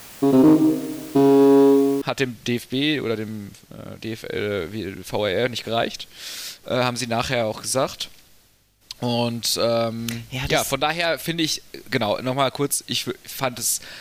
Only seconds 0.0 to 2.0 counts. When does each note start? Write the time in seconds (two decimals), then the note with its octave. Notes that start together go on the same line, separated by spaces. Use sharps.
0.22 C#3
0.32 C3
0.43 D#3
1.16 C#3